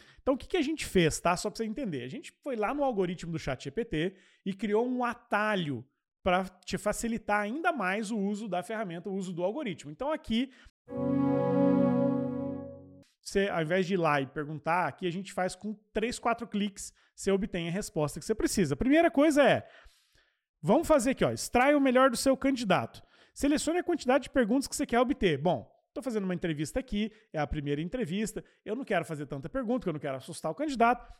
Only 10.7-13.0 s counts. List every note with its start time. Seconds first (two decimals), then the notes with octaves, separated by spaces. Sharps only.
10.90 F#2 C#3 F#3 B3 C#4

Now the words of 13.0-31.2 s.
você, ao invés de ir lá e perguntar, aqui a gente faz com 3, 4 cliques, você obtém a resposta que você precisa. A primeira coisa é, vamos fazer aqui, ó, extrai o melhor do seu candidato. Selecione a quantidade de perguntas que você quer obter. Bom, estou fazendo uma entrevista aqui, é a primeira entrevista, eu não quero fazer tanta pergunta, eu não quero assustar o candidato.